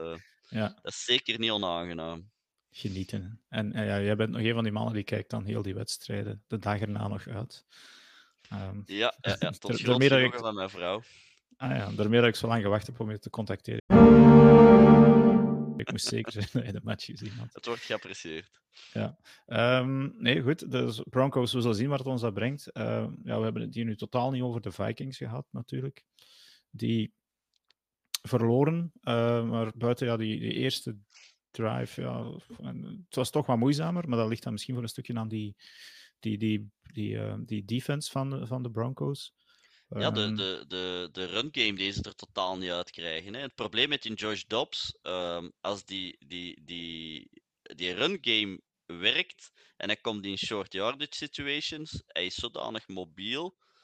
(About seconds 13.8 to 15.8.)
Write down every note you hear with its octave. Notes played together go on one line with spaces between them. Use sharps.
D2 D3 G3 A#3